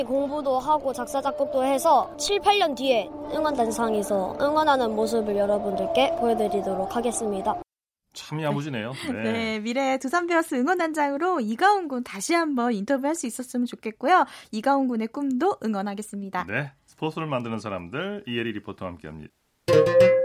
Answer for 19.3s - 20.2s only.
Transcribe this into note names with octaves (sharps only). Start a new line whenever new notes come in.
F3
D#3
F3
F#3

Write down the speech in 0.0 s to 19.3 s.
공부도 하고 작사 작곡도 해서 7, 8년 뒤에 응원단상에서 응원하는 모습을 여러분들께 보여드리도록 하겠습니다. 참 야무지네요. 네. 네, 미래 두산 베어스 응원단장으로 이가훈 군 다시 한번 인터뷰할 수 있었으면 좋겠고요. 이가훈 군의 꿈도 응원하겠습니다. 네, 스포츠를 만드는 사람들 이혜리 리포터와 함께